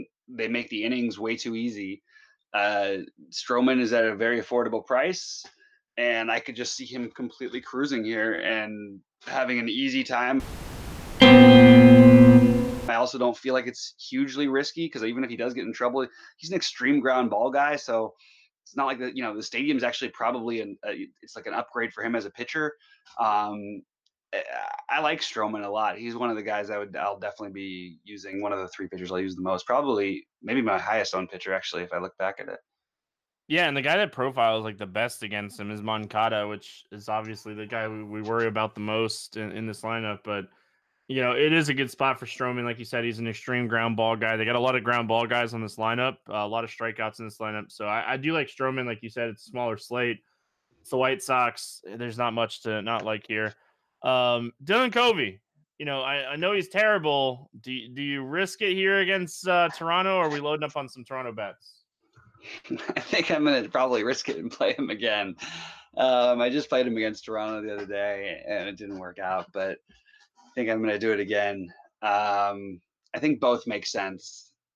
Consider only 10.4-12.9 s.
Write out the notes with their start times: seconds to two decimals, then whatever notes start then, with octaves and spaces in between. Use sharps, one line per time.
11.22 A#2 B3 C4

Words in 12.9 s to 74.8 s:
I also don't feel like it's hugely risky because even if he does get in trouble, he's an extreme ground ball guy. So it's not like the you know the stadium's actually probably an uh, it's like an upgrade for him as a pitcher. Um, I like Stroman a lot. He's one of the guys I would I'll definitely be using. One of the three pitchers I'll use the most. Probably maybe my highest owned pitcher actually if I look back at it. Yeah, and the guy that profiles like the best against him is Moncada, which is obviously the guy we, we worry about the most in, in this lineup. But you know, it is a good spot for Stroman. Like you said, he's an extreme ground ball guy. They got a lot of ground ball guys on this lineup, uh, a lot of strikeouts in this lineup. So I, I do like Stroman. Like you said, it's a smaller slate. It's the White Sox. There's not much to not like here. Um, Dylan Covey, you know, I, I know he's terrible. Do, do you risk it here against uh, Toronto, or are we loading up on some Toronto bets? I think I'm going to probably risk it and play him again. Um, I just played him against Toronto the other day, and it didn't work out, but– I think I'm going to do it again. Um, I think both make sense.